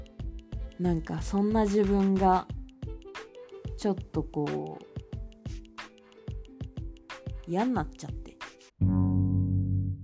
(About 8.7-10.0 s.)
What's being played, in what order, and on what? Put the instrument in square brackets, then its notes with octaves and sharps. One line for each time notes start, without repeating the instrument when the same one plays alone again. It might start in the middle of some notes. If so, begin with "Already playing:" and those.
[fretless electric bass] G1 F#2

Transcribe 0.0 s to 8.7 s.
なんかそんな自分がちょっとこう嫌になっちゃって